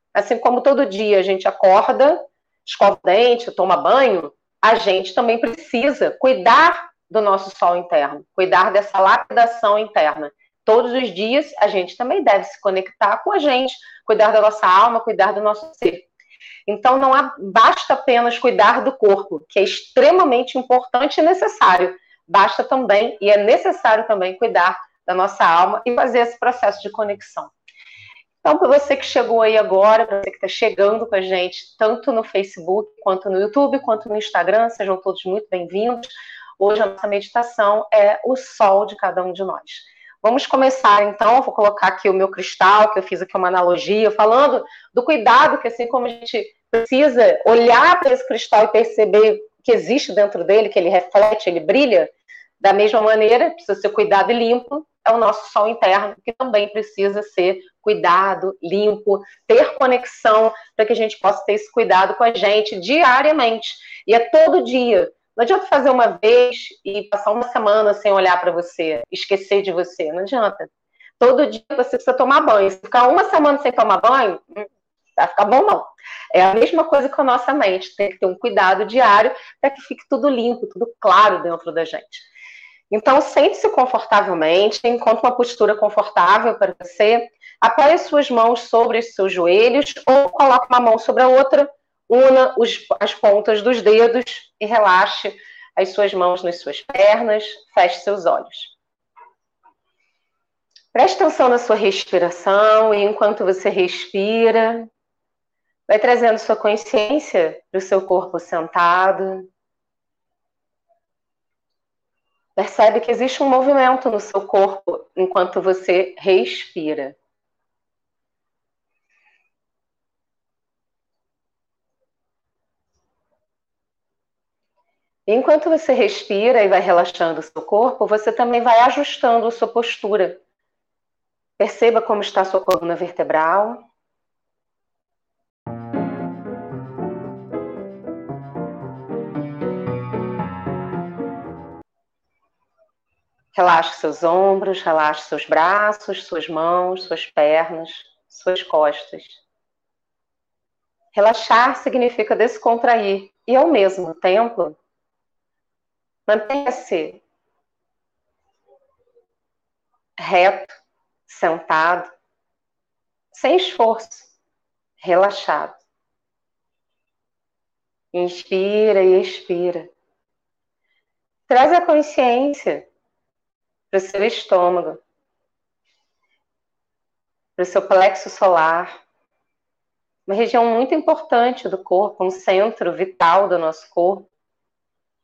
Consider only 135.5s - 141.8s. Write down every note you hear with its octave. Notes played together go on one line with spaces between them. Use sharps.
A#2
F3 G#3 C#4
F3
G#3 B3
C3
F3 A3 D4 F#4
G3
B3 E4 G#4 C5
G3
B3 E4
C#3
F3 A#3 D4 F4
C3
D#3 G3 A#3
D3
F#3 B3
B2
F#3 A3
F#2
C#3 F#3
F3
A#3 C#4
E2